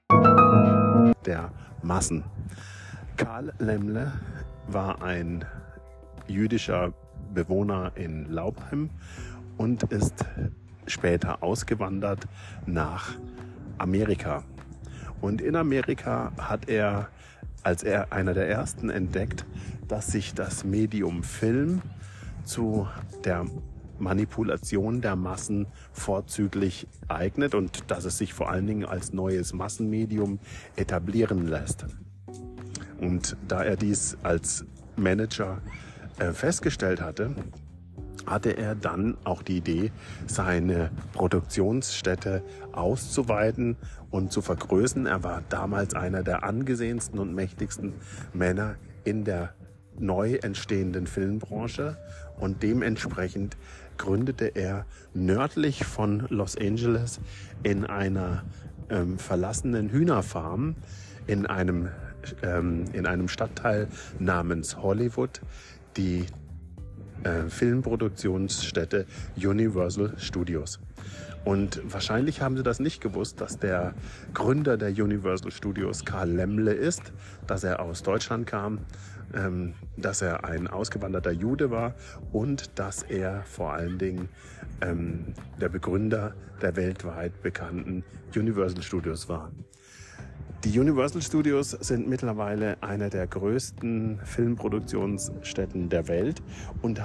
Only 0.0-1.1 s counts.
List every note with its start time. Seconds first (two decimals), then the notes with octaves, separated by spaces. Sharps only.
0.10 G#2 E3 A#3 C#6
0.25 E6
0.38 D#6
0.52 G#2 E3 A#3
0.93 A#2 A#3